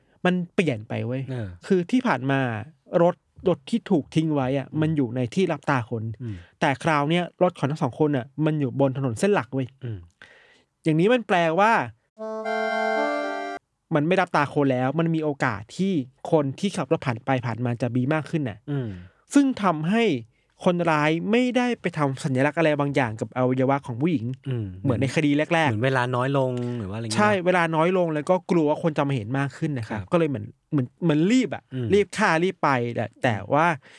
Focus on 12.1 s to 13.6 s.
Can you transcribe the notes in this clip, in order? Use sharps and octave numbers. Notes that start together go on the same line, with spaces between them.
A3
A3 F5 G5
A3
D4
G4